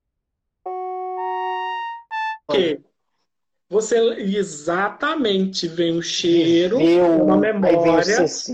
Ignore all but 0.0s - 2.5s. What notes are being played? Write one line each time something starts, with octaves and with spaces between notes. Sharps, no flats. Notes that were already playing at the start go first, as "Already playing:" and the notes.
F#4
A#5
A5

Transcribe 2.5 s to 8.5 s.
Por quê? Você exatamente vem o cheiro, Viveu, uma memória.